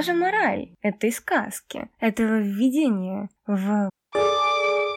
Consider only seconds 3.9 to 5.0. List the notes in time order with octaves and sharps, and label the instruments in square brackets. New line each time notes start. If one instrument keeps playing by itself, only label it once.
[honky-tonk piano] G#4 A4 [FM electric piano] D5 [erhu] D6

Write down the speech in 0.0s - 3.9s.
же мораль этой сказки, этого введения в